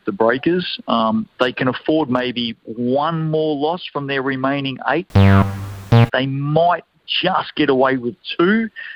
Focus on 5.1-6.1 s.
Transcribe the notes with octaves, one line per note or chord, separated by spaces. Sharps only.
G2
A#2